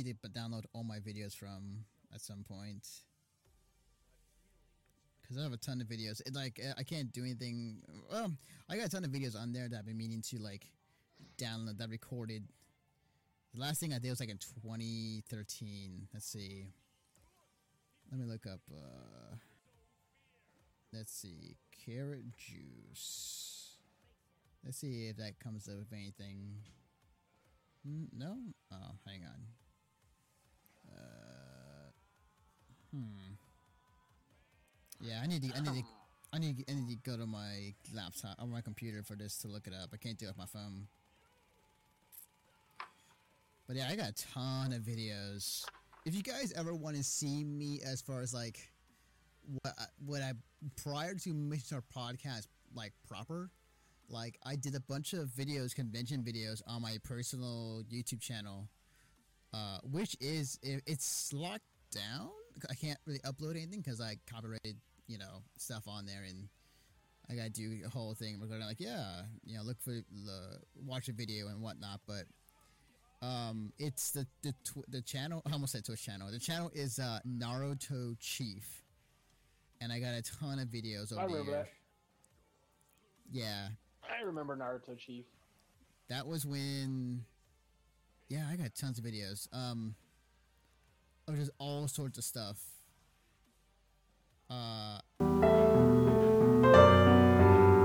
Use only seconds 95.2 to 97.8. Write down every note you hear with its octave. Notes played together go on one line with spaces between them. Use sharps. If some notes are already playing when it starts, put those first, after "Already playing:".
Already playing: E2 G3
A3 E5
B2
A3
B2
C5
F#2 D5
B3
G2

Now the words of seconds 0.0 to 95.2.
to b- download all my videos from at some point. Cause I have a ton of videos. It like I can't do anything. Well, I got a ton of videos on there that I've been meaning to like download that recorded. The last thing I did was like in 2013. Let's see. Let me look up. Uh, let's see. Carrot juice. Let's see if that comes up with anything. Mm, no? Oh, hang on. Uh, hmm. Yeah, I need to. I need to. I need. I need to go to my laptop or my computer for this to look it up. I can't do it with my phone. But yeah, I got a ton of videos. If you guys ever want to see me as far as like what I, what I prior to making our podcast like proper, like I did a bunch of videos, convention videos on my personal YouTube channel, uh, which is it, it's locked down. I can't really upload anything because I copyrighted you know stuff on there and. I gotta do a whole thing We're going like yeah, you know, look for the watch a video and whatnot, but um, it's the the tw- the channel. I almost said Twitch channel. The channel is uh, Naruto Chief, and I got a ton of videos over I remember years. that. Yeah, I remember Naruto Chief. that was when. Yeah, I got tons of videos. Um, of just all sorts of stuff. Uh,